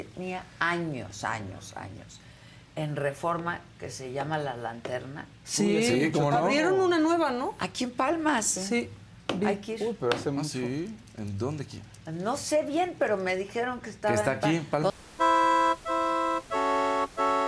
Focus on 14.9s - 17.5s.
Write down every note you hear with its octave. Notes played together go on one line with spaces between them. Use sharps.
E4 C5 E5
E4 C5 E5
C#4 F#4 A4 C#5 E5
C#4 F#4 A4 C#5 E5